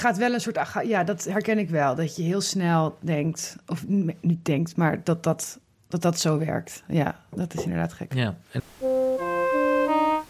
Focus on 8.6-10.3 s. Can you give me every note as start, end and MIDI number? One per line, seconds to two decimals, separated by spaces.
8.82 9.16 60
9.19 9.43 53
9.19 9.83 72
9.53 10.11 62
9.87 10.17 63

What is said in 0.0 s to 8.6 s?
gaat wel een soort. Ja, dat herken ik wel. Dat je heel snel denkt, of niet denkt, maar dat dat, dat, dat zo werkt. Ja, dat is inderdaad gek. Ja, en